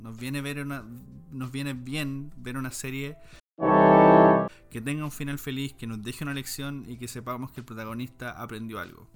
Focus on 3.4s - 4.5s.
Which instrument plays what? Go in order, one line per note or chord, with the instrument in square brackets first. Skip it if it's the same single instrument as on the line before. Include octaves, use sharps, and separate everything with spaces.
[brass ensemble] C2 E3 D#4 G4 A4 C#5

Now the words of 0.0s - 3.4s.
Nos viene, ver una, nos viene bien ver una serie